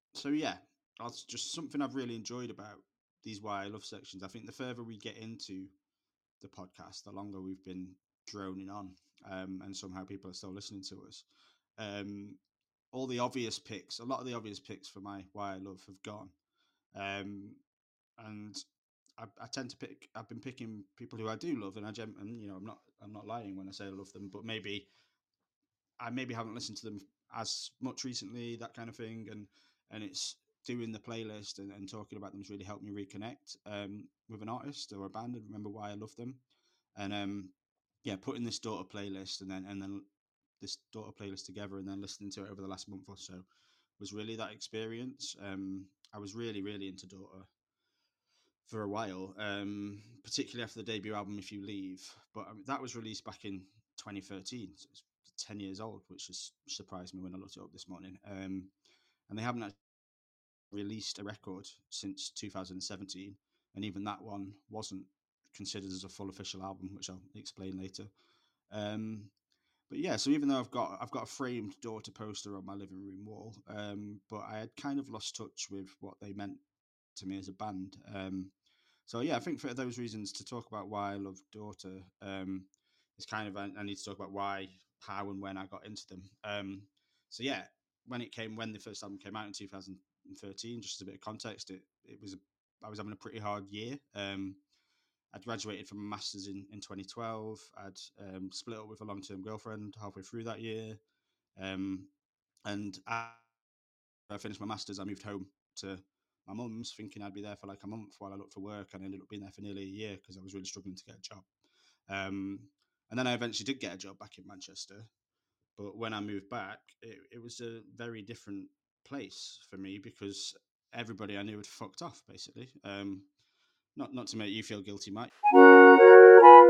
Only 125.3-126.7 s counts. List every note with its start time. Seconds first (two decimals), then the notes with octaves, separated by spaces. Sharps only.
125.42 G#5
125.51 C#4 F#4 A#4 F#5 A#5
125.96 F#4 A#4 C#5
126.36 A#5
126.40 F4 B4 G#5 B5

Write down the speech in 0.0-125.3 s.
so yeah, that's just something I've really enjoyed about these Why I Love sections. I think the further we get into the podcast, the longer we've been droning on, um, and somehow people are still listening to us. Um, all the obvious picks, a lot of the obvious picks for my Why I Love have gone, um, and I, I tend to pick. I've been picking people who I do love, and I gem, and you know, I'm not. I'm not lying when I say I love them, but maybe I maybe haven't listened to them as much recently, that kind of thing, and and it's doing the playlist and, and talking about them has really helped me reconnect um, with an artist or a band and remember why I love them, and um, yeah, putting this daughter playlist and then and then this daughter playlist together and then listening to it over the last month or so was really that experience. Um, I was really really into daughter for a while, um, particularly after the debut album "If You Leave." But um, that was released back in 2013, so it's 10 years old, which just surprised me when I looked it up this morning. Um, and they haven't actually released a record since 2017, and even that one wasn't considered as a full official album, which I'll explain later. Um, but yeah, so even though I've got I've got a framed daughter poster on my living room wall, um, but I had kind of lost touch with what they meant to me as a band. Um, so yeah, I think for those reasons to talk about why I love Daughter, um, it's kind of I, I need to talk about why, how, and when I got into them. Um, so yeah, when it came, when the first album came out in 2013, just as a bit of context, it it was a, I was having a pretty hard year. Um, I'd graduated from a master's in, in 2012. I'd um, split up with a long term girlfriend halfway through that year. Um, and I, I finished my master's, I moved home to my mum's, thinking I'd be there for like a month while I looked for work. And ended up being there for nearly a year because I was really struggling to get a job. Um, and then I eventually did get a job back in Manchester. But when I moved back, it, it was a very different place for me because everybody I knew had fucked off, basically. Um, not not to make you feel guilty, Matt.